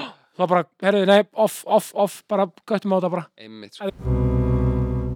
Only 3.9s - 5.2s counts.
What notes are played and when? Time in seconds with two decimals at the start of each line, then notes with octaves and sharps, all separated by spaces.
4.01 C2 B2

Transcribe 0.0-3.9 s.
það var bara, herriði, nei, off, off, off bara göttum á þetta bara, einmitt sko.